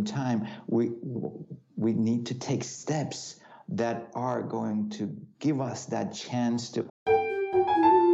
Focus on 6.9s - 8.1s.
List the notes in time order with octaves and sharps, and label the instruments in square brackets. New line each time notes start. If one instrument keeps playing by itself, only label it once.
[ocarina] A4 [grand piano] G5
[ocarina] G4
[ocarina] F#4 [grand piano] G5
[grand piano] G#5
[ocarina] E4
[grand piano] A5
[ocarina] F#4
F4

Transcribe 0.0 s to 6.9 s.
time we we need to take steps that are going to give us that chance to